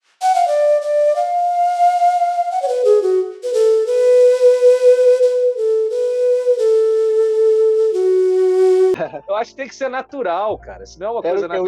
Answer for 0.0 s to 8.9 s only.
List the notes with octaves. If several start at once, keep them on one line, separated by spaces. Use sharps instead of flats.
F#5
F5
D5
D5
F5
F#5
C#5
B4
G#4
F#4
B4
A4
B4
B4
A4
B4
A4
F#4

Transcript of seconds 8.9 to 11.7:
eu acho que tem que ser natural, cara. Se não é uma coisa eu, natural.